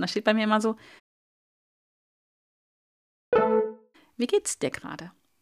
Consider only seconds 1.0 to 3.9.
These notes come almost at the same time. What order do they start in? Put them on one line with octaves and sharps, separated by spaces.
B4 A4 A3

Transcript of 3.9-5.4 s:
wie geht's dir gerade?